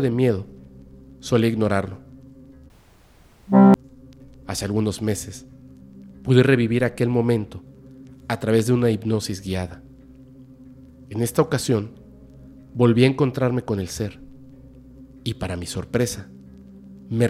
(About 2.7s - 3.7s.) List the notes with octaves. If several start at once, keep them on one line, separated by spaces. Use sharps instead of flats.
C3 G3